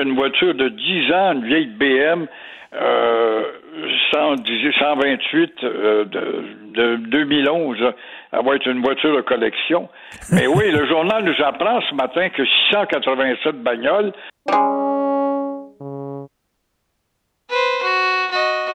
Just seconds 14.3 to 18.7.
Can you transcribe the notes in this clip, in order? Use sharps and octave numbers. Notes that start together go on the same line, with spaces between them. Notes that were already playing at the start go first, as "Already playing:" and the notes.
G3 G#3 C#4
C#3
B4 C5
F#4
F#4 D#5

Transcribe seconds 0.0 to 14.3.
une voiture de 10 ans, une vieille BM, euh, 128 euh, de, de 2011. Elle va être une voiture de collection. Mais oui, le journal nous apprend ce matin que 687 bagnoles,